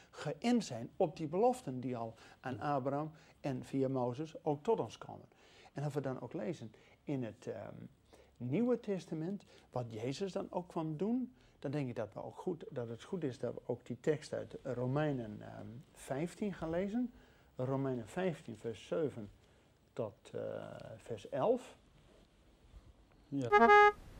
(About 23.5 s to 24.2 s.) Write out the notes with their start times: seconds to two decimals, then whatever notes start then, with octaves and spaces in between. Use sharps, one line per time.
23.51 G#4
23.59 A#3
23.68 G#4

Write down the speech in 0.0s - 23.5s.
geënt zijn op die beloften die al aan Abraham en via Mozes ook tot ons komen. En als we dan ook lezen in het ehm, Nieuwe Testament, wat Jezus dan ook kwam doen, dan denk ik dat, we ook goed, dat het goed is dat we ook die tekst uit Romeinen 15 ehm, gaan lezen. Romeinen 15, vers 7 tot uh, vers 11. Ja,